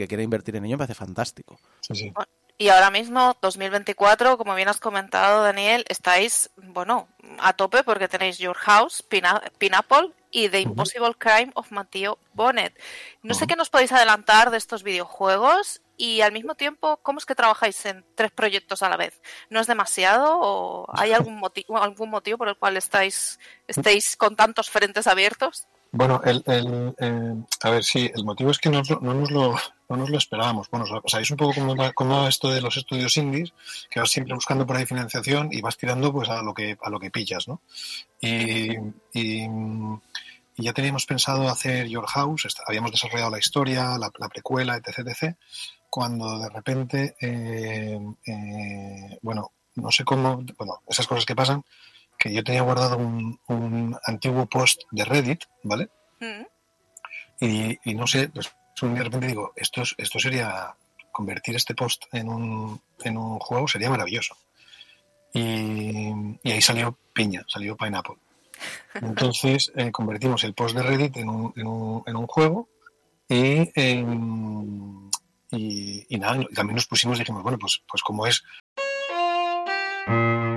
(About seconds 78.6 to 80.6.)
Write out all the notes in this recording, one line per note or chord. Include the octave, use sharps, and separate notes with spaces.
C#5
F4
G4
A#2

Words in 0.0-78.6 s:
que quieran invertir en ello, me parece fantástico. Sí, sí. Y ahora mismo, 2024, como bien has comentado, Daniel, estáis, bueno, a tope porque tenéis Your House, Pina- Pineapple y The Impossible Crime of Matthew Bonnet. No sé qué nos podéis adelantar de estos videojuegos y al mismo tiempo, ¿cómo es que trabajáis en tres proyectos a la vez? ¿No es demasiado o hay algún motivo, algún motivo por el cual estáis, estéis con tantos frentes abiertos? Bueno, el, el, eh, a ver, sí, el motivo es que no, no nos lo, no nos lo esperábamos. Bueno, sabéis un poco cómo va, cómo va esto de los estudios indies, que vas siempre buscando por ahí financiación y vas tirando pues a lo que, a lo que pillas, ¿no? Y, y, ya teníamos pensado hacer Your House, habíamos desarrollado la historia, la, la precuela, etc, etc, cuando de repente, eh, eh, bueno, no sé cómo, bueno, esas cosas que pasan, que yo tenía guardado un, un antiguo post de Reddit, ¿vale? Mm. Y, y no sé, pues de repente digo, esto, es- esto sería, convertir este post en un, en un juego sería maravilloso. Y, y ahí salió piña, salió Pineapple. Entonces eh, convertimos el post de Reddit en un, en un, en un juego y, em, y, y nada, y también nos pusimos dijimos, bueno, pues, pues como es,